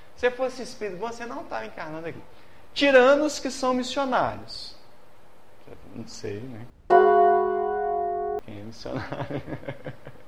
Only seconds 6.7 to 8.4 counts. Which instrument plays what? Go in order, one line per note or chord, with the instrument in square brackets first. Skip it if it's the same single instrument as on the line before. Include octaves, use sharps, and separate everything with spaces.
[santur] G#3 F#4 F5 B5